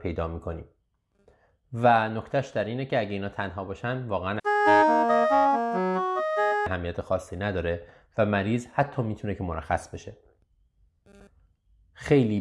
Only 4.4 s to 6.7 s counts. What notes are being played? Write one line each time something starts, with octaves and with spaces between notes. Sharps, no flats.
G#4
D#4
A#3
D#5
C#4
A#3
F#3
F#4
D#5
G#4